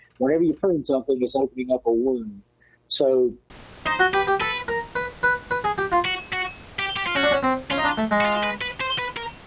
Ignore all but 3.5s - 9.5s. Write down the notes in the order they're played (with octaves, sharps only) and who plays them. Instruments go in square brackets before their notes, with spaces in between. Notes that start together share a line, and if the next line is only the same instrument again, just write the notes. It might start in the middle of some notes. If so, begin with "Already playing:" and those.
[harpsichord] D#4 [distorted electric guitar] C5
[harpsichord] F#4
[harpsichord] G4 [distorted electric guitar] B4
[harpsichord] G4
[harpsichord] A4 [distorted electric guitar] B4
[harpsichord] A#4
B4
B4
B4
G#4
G4
F4
[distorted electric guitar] F#4
F#4
G4
G4
F4
[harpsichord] C#4 [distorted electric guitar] F#4
[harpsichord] D4
C#4
C4
[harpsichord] C#4 [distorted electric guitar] F4
[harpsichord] D#4
D4
A3
G#3
[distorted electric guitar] F#4
F4
B4
B4
C5
B4
A#4